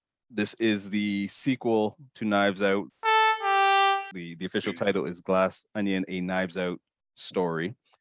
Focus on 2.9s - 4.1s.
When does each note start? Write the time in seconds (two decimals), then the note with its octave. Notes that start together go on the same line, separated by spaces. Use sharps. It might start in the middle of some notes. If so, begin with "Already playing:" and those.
3.04 A4
3.43 G4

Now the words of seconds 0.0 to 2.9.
this is the sequel to Knives Out.